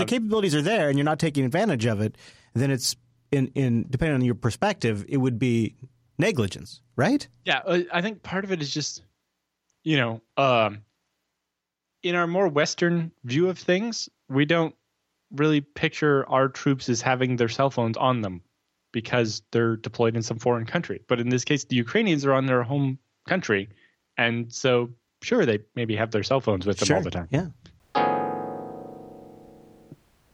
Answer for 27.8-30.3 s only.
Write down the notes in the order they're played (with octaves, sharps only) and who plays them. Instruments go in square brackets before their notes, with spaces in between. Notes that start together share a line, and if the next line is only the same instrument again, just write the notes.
[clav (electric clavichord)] A2 D#3 F3 B3 C#4 G#4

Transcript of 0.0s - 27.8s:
uh, capabilities are there and you're not taking advantage of it, then it's in in depending on your perspective, it would be negligence, right? Yeah, uh, I think part of it is just, you know, um, in our more Western view of things, we don't really picture our troops as having their cell phones on them because they're deployed in some foreign country. But in this case, the Ukrainians are on their home country, and so sure, they maybe have their cell phones with them all the time. Yeah.